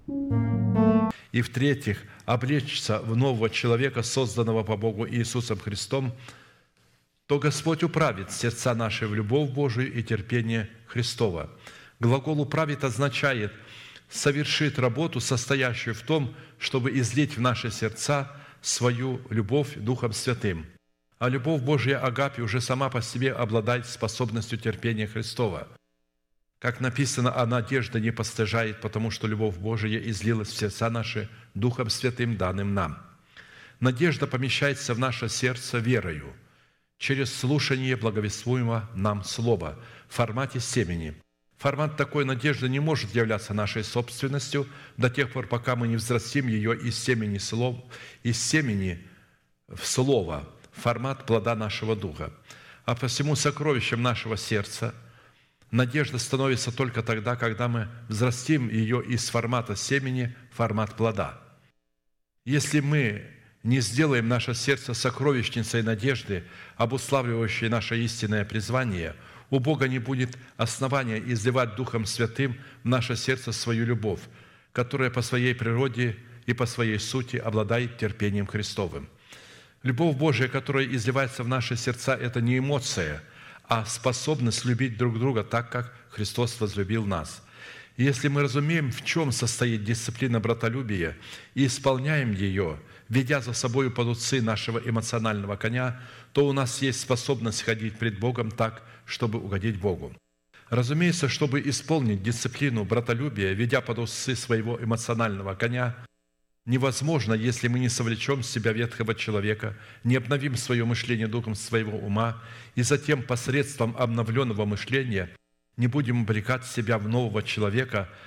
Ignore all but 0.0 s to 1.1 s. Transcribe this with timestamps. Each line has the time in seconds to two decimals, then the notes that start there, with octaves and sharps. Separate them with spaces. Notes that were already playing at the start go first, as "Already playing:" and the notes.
0.08 C#4
0.30 A2 A#3
0.53 F#3
0.74 A3 A#3